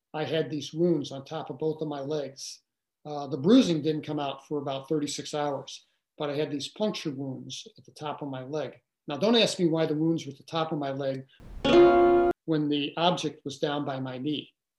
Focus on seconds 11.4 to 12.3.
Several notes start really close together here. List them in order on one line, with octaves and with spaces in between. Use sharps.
C#4 B3 F4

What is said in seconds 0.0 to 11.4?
I had these wounds on top of both of my legs. Uh, the bruising didn't come out for about 36 hours, but I had these puncture wounds at the top of my leg. Now, don't ask me why the wounds were at the top of my leg